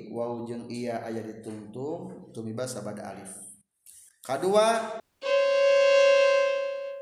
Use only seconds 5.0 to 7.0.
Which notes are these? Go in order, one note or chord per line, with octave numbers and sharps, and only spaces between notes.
C5 C#5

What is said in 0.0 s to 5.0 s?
wau jeung iya aya ditungtung tumibas sabada alif. Kedua